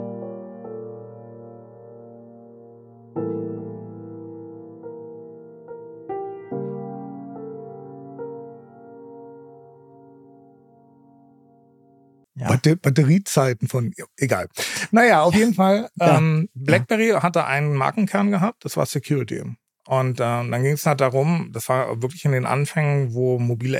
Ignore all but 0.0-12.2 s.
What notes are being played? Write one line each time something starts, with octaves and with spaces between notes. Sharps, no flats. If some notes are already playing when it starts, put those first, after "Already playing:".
Already playing: A#2 G3 A#3 D5
C#5
A4
A2 E3 G3 A#3 A4
A4
A#4
A#4
G4
C#3 G3 A#3 G4
A4
A#4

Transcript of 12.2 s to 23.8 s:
Ja. Batteriezeiten von, egal. Naja, auf jeden Fall, ja. ähm, BlackBerry ja. hatte einen Markenkern gehabt, das war Security. Und äh, dann ging es halt darum, das war wirklich in den Anfängen, wo mobile